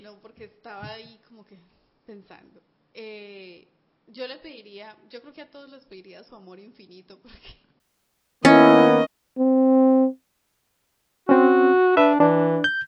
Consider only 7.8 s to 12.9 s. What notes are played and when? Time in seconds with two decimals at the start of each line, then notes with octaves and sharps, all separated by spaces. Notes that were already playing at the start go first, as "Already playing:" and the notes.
8.45 D#3 A#3 B3 C#4 E4 D#5
9.38 C4
11.29 C4 C#4 F#4
11.97 D4 B4 E5
12.20 E3 D4
12.64 G6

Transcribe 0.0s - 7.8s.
No, porque estaba ahí como que pensando. Eh, yo le pediría, yo creo que a todos les pediría su amor infinito, porque